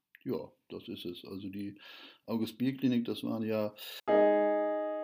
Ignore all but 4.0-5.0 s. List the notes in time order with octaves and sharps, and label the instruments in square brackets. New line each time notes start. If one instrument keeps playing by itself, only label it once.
[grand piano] G#3 D#4 G#4